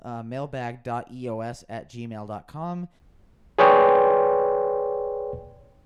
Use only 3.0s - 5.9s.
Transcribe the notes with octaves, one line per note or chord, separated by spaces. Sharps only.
G#4 B4 C#5 D5 G5 C6